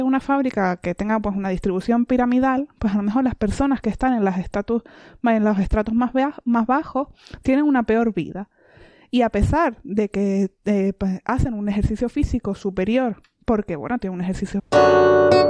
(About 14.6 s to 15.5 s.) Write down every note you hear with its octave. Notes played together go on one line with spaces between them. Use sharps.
F#2 D3 G3 F#4
F#4